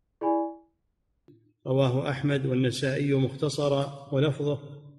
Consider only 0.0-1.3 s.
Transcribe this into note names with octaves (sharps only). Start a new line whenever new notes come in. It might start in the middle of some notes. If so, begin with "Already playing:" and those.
E4 G#4 D5 G#5 B5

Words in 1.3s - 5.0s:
رواه أحمد والنسائي مختصرا ولفظه.